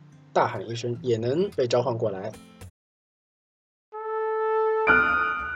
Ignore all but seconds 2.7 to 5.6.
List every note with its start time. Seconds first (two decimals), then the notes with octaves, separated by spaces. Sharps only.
3.94 A4
4.87 D#6 F6 F#6 D7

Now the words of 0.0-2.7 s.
大喊一声也能被召唤过来，